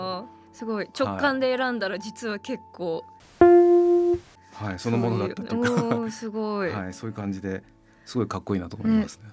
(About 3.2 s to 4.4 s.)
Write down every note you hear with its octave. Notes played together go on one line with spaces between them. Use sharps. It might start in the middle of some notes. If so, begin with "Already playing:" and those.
F4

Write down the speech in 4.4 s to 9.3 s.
はい、そのものだったとか。すごい。はい、そういう感じですごいかっこいいなと思いますね。